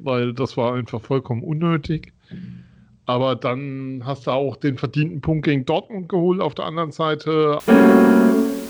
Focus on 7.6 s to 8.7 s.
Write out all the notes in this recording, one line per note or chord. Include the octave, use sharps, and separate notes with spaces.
G3 A3 A#3 C4 C#4 F#4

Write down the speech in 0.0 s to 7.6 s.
weil das war einfach vollkommen unnötig. Aber dann hast du auch den verdienten Punkt gegen Dortmund geholt auf der anderen Seite,